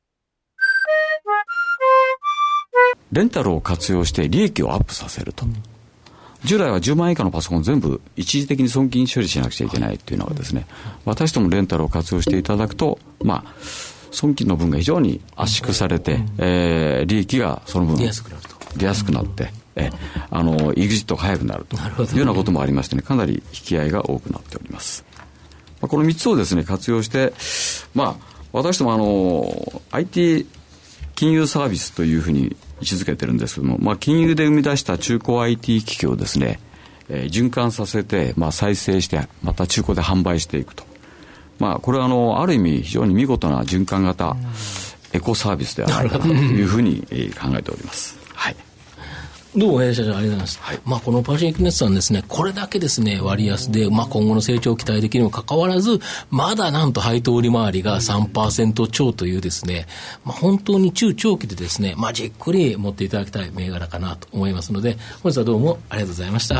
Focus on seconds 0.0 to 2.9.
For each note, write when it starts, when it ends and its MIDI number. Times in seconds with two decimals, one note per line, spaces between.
0.59 0.84 91
0.85 1.12 75
1.27 1.41 68
1.49 1.74 89
1.79 2.11 72
2.23 2.59 86
2.73 2.89 71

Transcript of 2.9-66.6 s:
レンタルを活用して利益をアップさせると。従来は10万円以下のパソコン全部一時的に損金処理しなくちゃいけないっていうのはですね、私どもレンタルを活用していただくと、まあ、損金の分が非常に圧縮されて、うん、えー、利益がその分出やすくなると。出やすくなって、えあの、イグジットが早くなるというようなこともありましてね、かなり引き合いが多くなっております。まあ、この3つをですね、活用して、まあ、私どもあの、IT 金融サービスというふうに位置づけてるんですけども、まあ、金融で生み出した中古 IT 機器をですね、えー、循環させて、まあ、再生して、また中古で販売していくと。まあ、これはあの、ある意味非常に見事な循環型エコサービスではないかというふうに考えております。はい。どうも、弊社長、ありがとうございます。はい、まあ、このパシフィックネットさんですね、これだけですね、割安で、まあ、今後の成長を期待できるにもかかわらず、まだなんと配当利回りが3%超というですね、まあ、本当に中長期でですね、まあ、じっくり持っていただきたい銘柄かなと思いますので、本日はどうもありがとうございました。